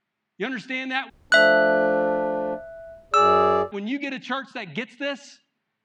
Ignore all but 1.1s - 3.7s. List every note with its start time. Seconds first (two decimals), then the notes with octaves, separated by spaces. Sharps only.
1.32 F3 A3 D4 E5 F#6
3.14 F#2 G#4 D5 E6